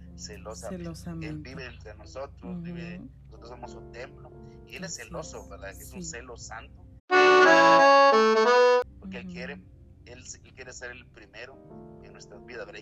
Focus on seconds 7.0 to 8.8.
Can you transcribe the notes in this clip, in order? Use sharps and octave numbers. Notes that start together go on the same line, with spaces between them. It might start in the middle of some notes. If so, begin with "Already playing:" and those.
D4 F#4
D4
C#4 E4
C#4
A3
A3
B3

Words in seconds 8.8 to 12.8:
porque Él Ujú. quiere, él, él quiere ser el primero en nuestras vidas, ¿verdad?